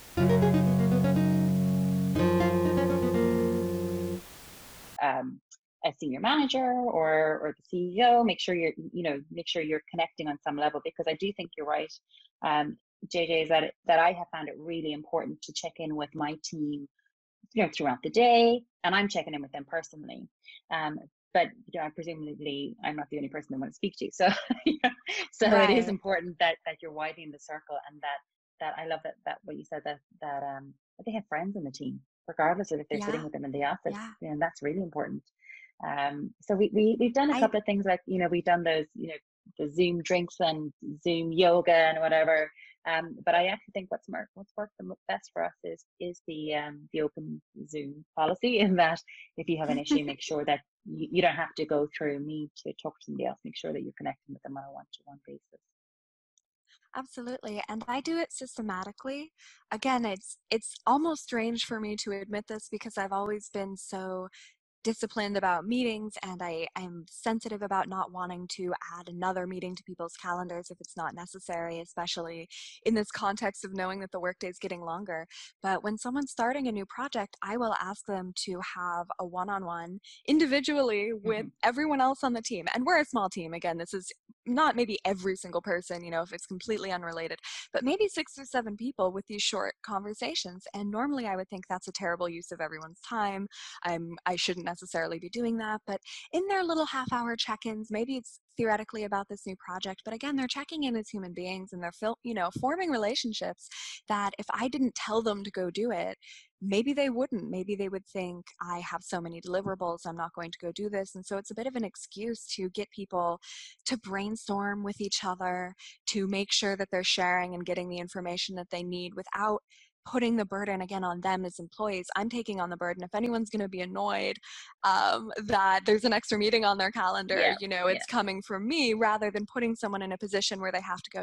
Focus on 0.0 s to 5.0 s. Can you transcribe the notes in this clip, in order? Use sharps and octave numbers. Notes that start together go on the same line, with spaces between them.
F#2 C#3 F#3 F4
A#4
G#4
D#4
B3
A#3
B3
C#4
D#4
F#2 F3 D#4
F4
D#4
C#4
C#4
B3
A#3